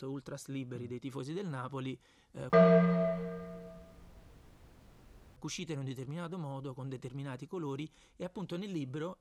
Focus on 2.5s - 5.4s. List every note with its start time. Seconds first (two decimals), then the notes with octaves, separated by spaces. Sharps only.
2.53 F3 A#4 E5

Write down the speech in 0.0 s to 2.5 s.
Ultras Liberi dei tifosi del Napoli eh,